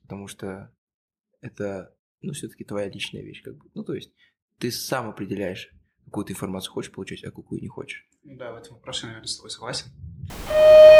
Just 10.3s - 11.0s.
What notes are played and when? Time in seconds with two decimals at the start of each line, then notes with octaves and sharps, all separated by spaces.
10.52 D#5